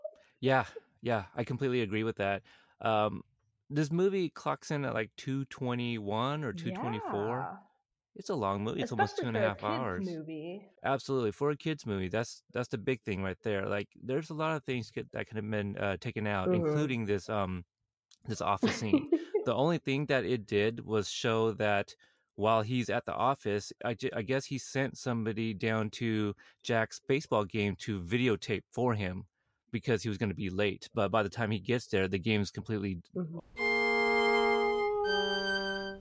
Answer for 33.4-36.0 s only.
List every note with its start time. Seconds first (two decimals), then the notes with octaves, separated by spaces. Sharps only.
33.58 A#3 G#4 C6
35.06 G3 G6